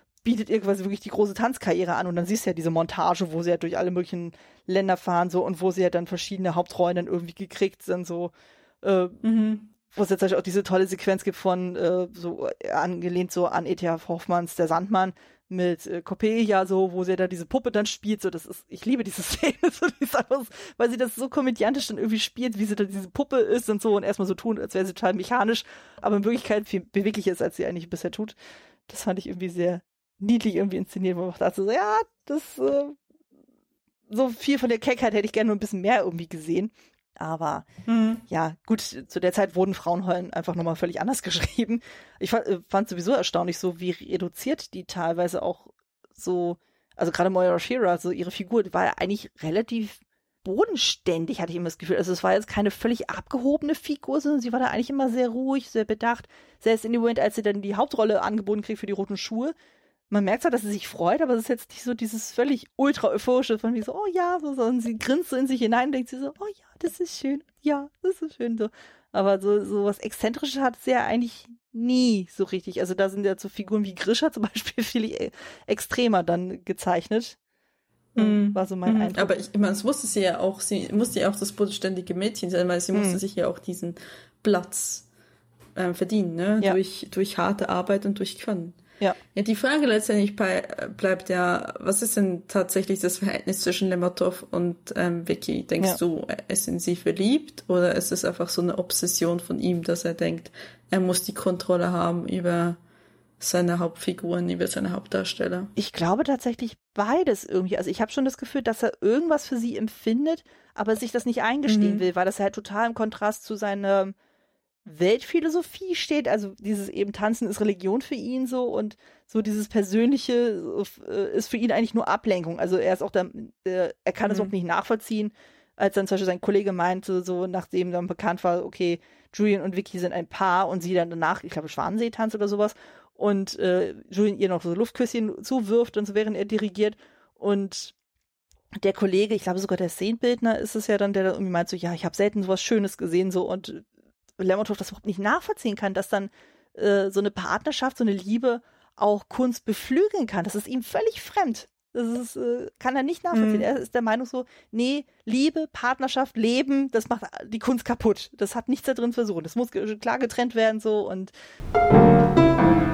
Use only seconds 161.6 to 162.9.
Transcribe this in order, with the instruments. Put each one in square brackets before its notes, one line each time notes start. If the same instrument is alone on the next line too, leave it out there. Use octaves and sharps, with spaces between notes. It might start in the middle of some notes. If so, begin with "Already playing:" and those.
[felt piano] G#4 [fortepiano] F5
[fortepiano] C#2 A3 [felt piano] D3 F#3 A#3
[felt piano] C#3 [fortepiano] E4
[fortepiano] F2 G#2 E3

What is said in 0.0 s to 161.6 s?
bietet ihr quasi wirklich die große Tanzkarriere an und dann siehst du ja diese Montage, wo sie ja durch alle möglichen Länder fahren so und wo sie ja dann verschiedene Hauptrollen dann irgendwie gekriegt sind so äh, mhm. wo es jetzt auch diese tolle Sequenz gibt von äh, so angelehnt so an E.T.H. Hoffmanns Der Sandmann mit äh, Coppelia so, wo sie da diese Puppe dann spielt, so das ist, ich liebe diese Szene, so, die ist einfach, weil sie das so komödiantisch dann irgendwie spielt, wie sie da diese Puppe ist und so und erstmal so tun, als wäre sie total mechanisch, aber in Wirklichkeit viel beweglicher ist, als sie eigentlich bisher tut. Das fand ich irgendwie sehr, niedlich irgendwie inszeniert, wo man dachte so, ja, das äh, so viel von der Keckheit hätte ich gerne nur ein bisschen mehr irgendwie gesehen. Aber mhm. ja, gut, zu der Zeit wurden Frauenrollen einfach nochmal völlig anders geschrieben. Ich fand, äh, fand sowieso erstaunlich, so wie reduziert die teilweise auch so, also gerade Moira Shearer, so ihre Figur, die war ja eigentlich relativ bodenständig, hatte ich immer das Gefühl. Also es war jetzt keine völlig abgehobene Figur, sondern sie war da eigentlich immer sehr ruhig, sehr bedacht. Selbst in dem Moment, als sie dann die Hauptrolle angeboten kriegt für die roten Schuhe, man merkt zwar, dass sie sich freut, aber es ist jetzt nicht so dieses völlig ultra euphorische von wie so, oh ja, so, sondern sie grinst so in sich hinein und denkt sie so, oh ja, das ist schön, ja, das ist schön, so. Aber so, so was Exzentrisches hat sie ja eigentlich nie so richtig. Also da sind ja so Figuren wie Grisha zum Beispiel viel e-, extremer dann gezeichnet. Mm. War so mein mm. Eindruck. Aber ich, ich meine, es wusste sie ja auch, sie musste ja auch das bodenständige Mädchen sein, weil sie mm. musste sich ja auch diesen Platz äh, verdienen, ne? Ja. Durch, durch harte Arbeit und durch Können. Ja. Ja, die Frage letztendlich bleibt ja, was ist denn tatsächlich das Verhältnis zwischen Lemotov und ähm, Vicky? Denkst ja. du, er ist in sie verliebt oder ist es einfach so eine Obsession von ihm, dass er denkt, er muss die Kontrolle haben über seine Hauptfiguren, über seine Hauptdarsteller? Ich glaube tatsächlich beides irgendwie. Also ich habe schon das Gefühl, dass er irgendwas für sie empfindet, aber sich das nicht eingestehen mhm. will, weil das halt total im Kontrast zu seinem Weltphilosophie steht, also dieses eben Tanzen ist Religion für ihn so und so dieses Persönliche äh, ist für ihn eigentlich nur Ablenkung. Also er ist auch da, er kann es mhm. auch nicht nachvollziehen, als dann zum Beispiel sein Kollege meinte, so nachdem dann bekannt war, okay, Julian und Vicky sind ein Paar und sie dann danach, ich glaube, Schwanensee-Tanz oder sowas und äh, Julian ihr noch so Luftküsschen zuwirft und so während er dirigiert und der Kollege, ich glaube sogar der Szenenbildner ist es ja dann, der dann irgendwie meint so, ja, ich habe selten sowas Schönes gesehen so und Lermontov das überhaupt nicht nachvollziehen kann, dass dann äh, so eine Partnerschaft, so eine Liebe auch Kunst beflügeln kann. Das ist ihm völlig fremd. Das ist, äh, kann er nicht nachvollziehen. Mhm. Er ist der Meinung so, nee, Liebe, Partnerschaft, Leben, das macht die Kunst kaputt. Das hat nichts da drin zu versuchen. Das muss klar getrennt werden so und